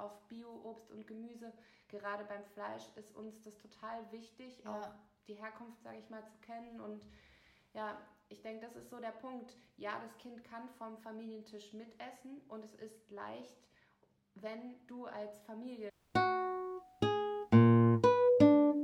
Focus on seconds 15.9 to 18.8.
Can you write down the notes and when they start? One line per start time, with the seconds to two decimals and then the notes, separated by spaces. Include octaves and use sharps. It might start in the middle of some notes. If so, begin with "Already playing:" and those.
16.15 F#4
17.02 G#4
17.52 A#2
18.04 B4
18.40 D4